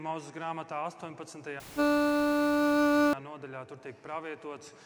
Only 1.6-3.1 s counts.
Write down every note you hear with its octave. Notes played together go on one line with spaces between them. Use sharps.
D4